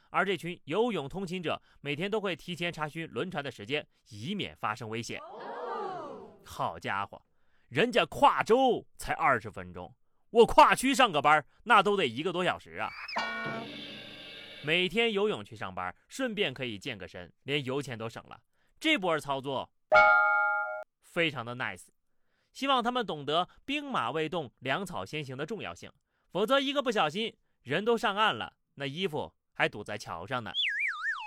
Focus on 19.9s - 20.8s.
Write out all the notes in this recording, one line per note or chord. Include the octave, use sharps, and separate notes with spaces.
D#5 F#5 G#5 D#6 F6 C#7